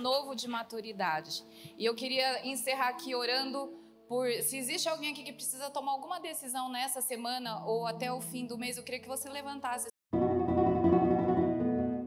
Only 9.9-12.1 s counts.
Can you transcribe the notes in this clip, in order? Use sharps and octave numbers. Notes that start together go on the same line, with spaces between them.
B2 E4
F#4
B2 E4
F#4
B2 E4
F#4
B2 E4
F#4
B2 E4
F#4
B2 E4
F#4
E4
B2
F#4
B2 E4
A3 B3
B2